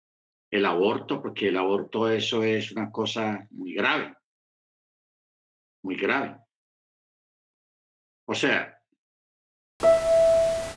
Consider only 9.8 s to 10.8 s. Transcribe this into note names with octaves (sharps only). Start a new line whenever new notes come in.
E5